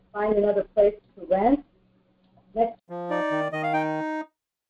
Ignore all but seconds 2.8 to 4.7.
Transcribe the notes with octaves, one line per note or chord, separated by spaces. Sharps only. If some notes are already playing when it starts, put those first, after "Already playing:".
F3
D#4 D5
D#3
D#3 D#5
F5
D#4 G5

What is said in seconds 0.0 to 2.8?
find another place to rent. Next